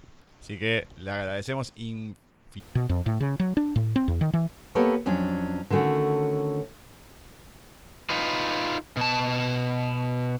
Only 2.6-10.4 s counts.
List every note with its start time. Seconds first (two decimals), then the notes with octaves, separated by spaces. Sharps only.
2.75 B2
2.89 F2
3.06 A2
3.20 C#3
3.39 F#3
3.57 D4
3.76 A2
3.96 C4
4.08 E2
4.21 D#3
4.33 E3
4.75 A#3 B3 G4 A4 B4 C#5
5.06 F2 F#3 C#4 D4
5.70 D3 D#3 A3 C#4 F#4
8.10 D#4 F4 B4
8.97 B2 A5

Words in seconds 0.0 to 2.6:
Así que le agradecemos